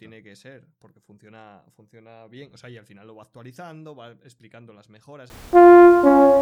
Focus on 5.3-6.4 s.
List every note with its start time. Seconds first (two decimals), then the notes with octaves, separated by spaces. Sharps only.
5.54 F4
6.04 C#4